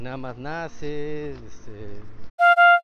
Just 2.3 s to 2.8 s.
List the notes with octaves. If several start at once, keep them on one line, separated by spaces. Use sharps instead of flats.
F5
F5